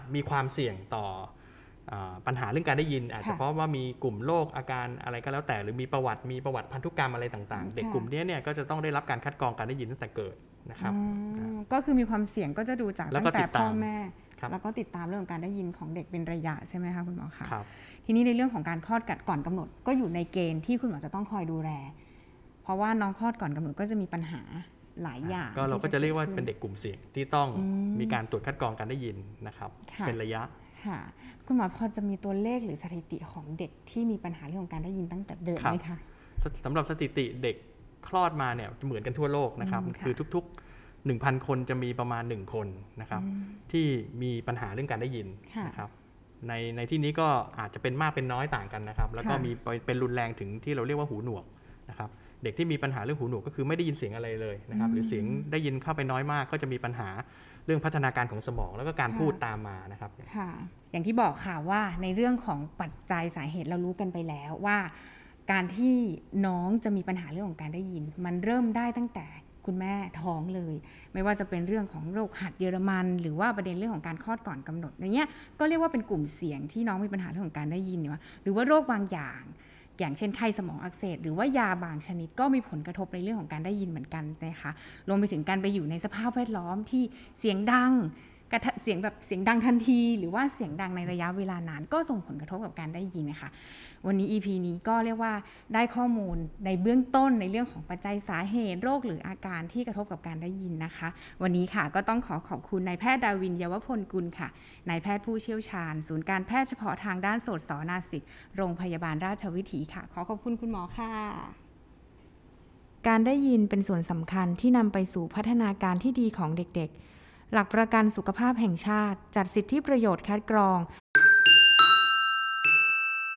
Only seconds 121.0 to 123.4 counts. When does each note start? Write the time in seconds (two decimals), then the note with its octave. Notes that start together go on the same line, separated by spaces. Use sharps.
121.15 G6
121.46 F7
121.79 E6
122.65 E7